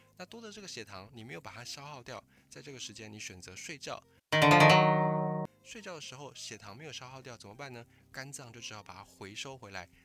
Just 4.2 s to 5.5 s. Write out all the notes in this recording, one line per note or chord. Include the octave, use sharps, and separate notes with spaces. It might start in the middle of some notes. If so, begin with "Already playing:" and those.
D#3
D3
F3
D#3
F#3